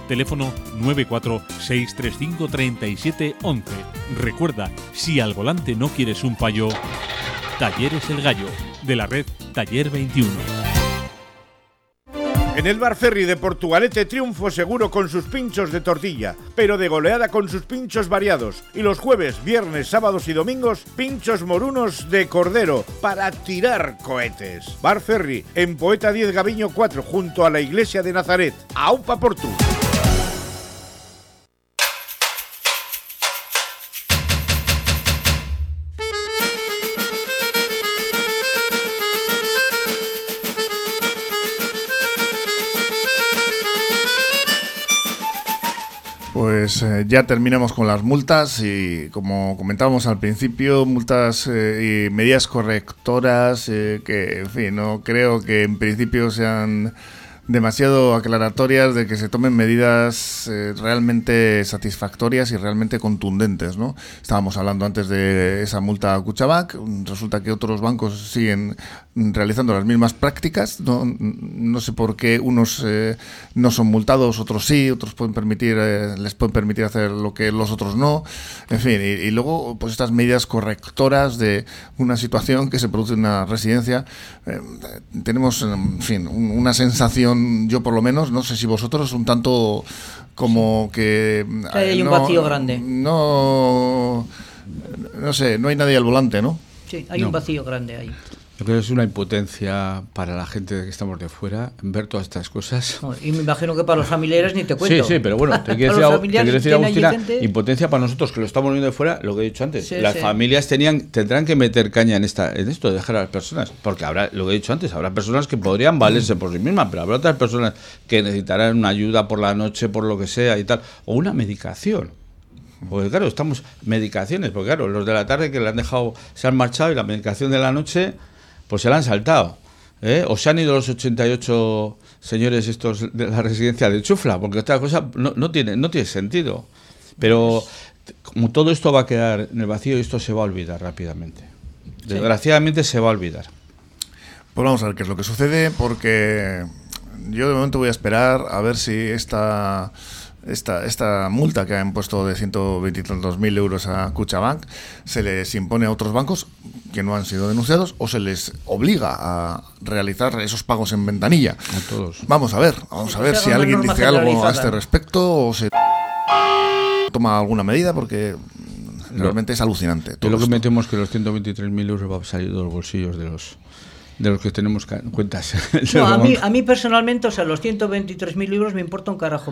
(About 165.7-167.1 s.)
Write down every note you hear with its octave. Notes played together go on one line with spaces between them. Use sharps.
F5 G#5 A5
G4 F5 G#5 C#6 D#6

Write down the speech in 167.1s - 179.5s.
toma alguna medida, porque realmente es alucinante. Todo lo que esto. me temo es que los 123.000 euros van a salir de los bolsillos de los de los que tenemos cuentas. No, a, mí, a mí personalmente, o sea, los 123.000 libros me importa un carajo.